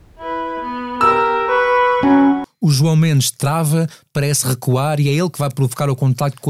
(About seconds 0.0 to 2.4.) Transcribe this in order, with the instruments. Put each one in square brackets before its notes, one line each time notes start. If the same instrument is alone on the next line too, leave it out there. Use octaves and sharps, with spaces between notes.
[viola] E4 B4
B3
[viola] G4 [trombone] A#4 [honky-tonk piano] E6
[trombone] B4 [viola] B5 C#6
[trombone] F#3 [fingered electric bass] C#4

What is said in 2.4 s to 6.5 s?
o João Mendes trava, parece recuar e é ele que vai provocar o contacto com